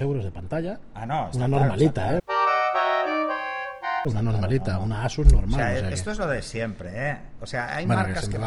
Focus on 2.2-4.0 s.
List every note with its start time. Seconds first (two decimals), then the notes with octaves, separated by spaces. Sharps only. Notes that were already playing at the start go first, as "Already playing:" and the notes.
2.29 G4 A#4 D5 G5 A5 A#5
2.46 D#5 F#5 D6 E6
2.74 F#4 C#5 D#5 E5 G5 A#5
3.05 D#4 D5 D6
3.29 C5 C#5 G5
3.83 F4 F#5 G5 A#5 C6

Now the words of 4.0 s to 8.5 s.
Una claro, normalita, no, no. una Asus normal. O sea, o sea que- esto es lo de siempre, ¿eh? O sea, hay Bueno, que marcas que, va.